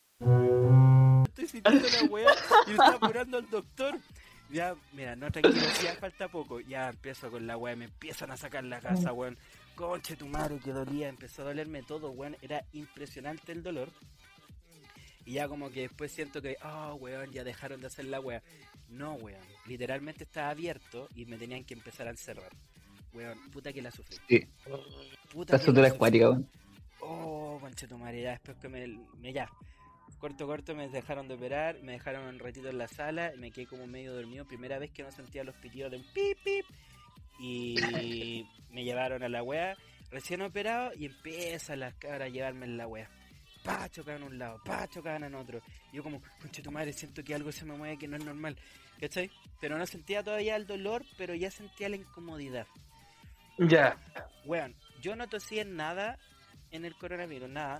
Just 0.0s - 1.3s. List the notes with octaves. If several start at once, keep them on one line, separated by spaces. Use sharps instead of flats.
B2
C3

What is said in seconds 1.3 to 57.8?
estoy sintiendo la weá y me está apurando al doctor. Ya, mira, no tranquilo, falta poco. Ya empiezo con la weá, me empiezan a sacar la casa, weón. Conche tu madre, que dolía, empezó a dolerme todo, weón. Era impresionante el dolor. Y ya como que después siento que, oh, weón, ya dejaron de hacer la weá. No, weón. Literalmente estaba abierto y me tenían que empezar a encerrar. Weón, puta que la sufrí. Sí. Puta que la sufrí. weón. Oh, conchetumare, ya después que me, me ya. Corto, corto, me dejaron de operar, me dejaron un ratito en la sala, y me quedé como medio dormido, primera vez que no sentía los pitidos de un pip, pip. Y me llevaron a la wea, recién operado, y empieza las cabras a llevarme en la wea. Pa, chocaban en un lado, pa, chocaban en otro. Y yo como, conche tu madre, siento que algo se me mueve que no es normal. ¿Cachai? Pero no sentía todavía el dolor, pero ya sentía la incomodidad. Ya. Weón, yo no tosí en nada en el coronavirus, nada,